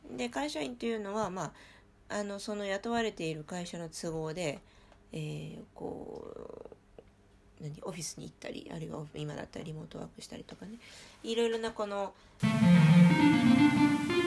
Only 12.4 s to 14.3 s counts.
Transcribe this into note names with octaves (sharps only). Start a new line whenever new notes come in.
A3
F3
D#3
F3
D#4
D4
A#3
C4
D4
D4
F4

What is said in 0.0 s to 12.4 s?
で会社員っていうのは、まあ、あのその雇われている会社の都合で、えーこう何オフィスに行ったりあるいは今だったらリモートワークしたりとかねいろいろなこの